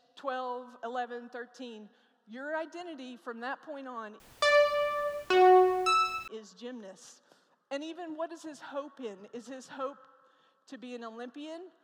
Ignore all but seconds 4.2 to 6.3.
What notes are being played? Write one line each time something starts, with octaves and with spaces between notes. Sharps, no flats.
D5
F#4
E6